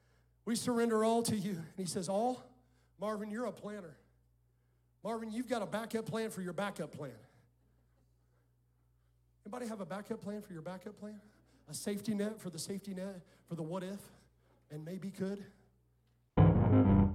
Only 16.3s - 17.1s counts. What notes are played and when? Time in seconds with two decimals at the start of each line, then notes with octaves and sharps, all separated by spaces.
16.37 C#2 G#2 D3 E3
16.54 G1 F2 A#2
16.70 G#2 C4
16.85 E1 G2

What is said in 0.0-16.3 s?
we surrender all to you. And he says, All? Marvin, you're a planner. Marvin, you've got a backup plan for your backup plan. Anybody have a backup plan for your backup plan? a safety net for the safety net for the what if and maybe could.